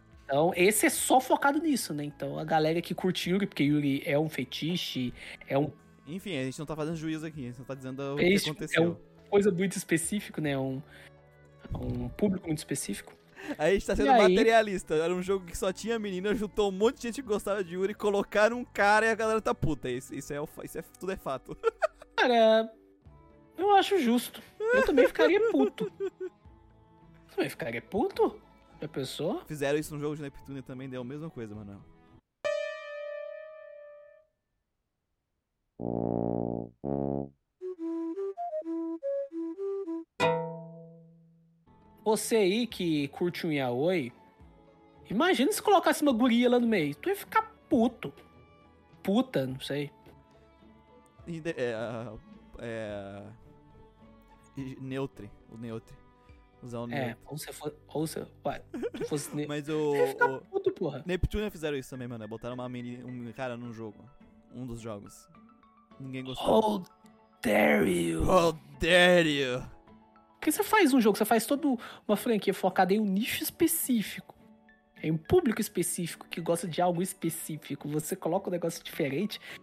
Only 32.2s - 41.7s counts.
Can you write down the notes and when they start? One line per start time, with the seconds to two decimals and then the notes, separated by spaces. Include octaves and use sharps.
32.45 D5 D#5
35.80 A#1
36.84 C#2
37.61 F#4
37.78 E4
38.16 G4
38.37 F5
38.51 D#5
38.64 E4
39.03 C#5
39.32 E4
39.57 G4
39.86 E4
40.20 E3 A#4 B4